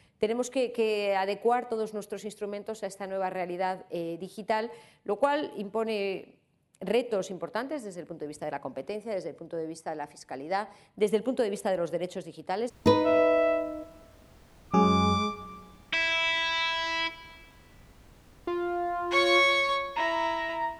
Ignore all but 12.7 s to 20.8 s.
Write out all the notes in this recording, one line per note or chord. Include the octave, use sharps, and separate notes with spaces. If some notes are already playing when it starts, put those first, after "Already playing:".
D#4 B4
E5
F#2 F#3 G#3 G#4 D6
E4
F4
C#5 C#6
E4 A#5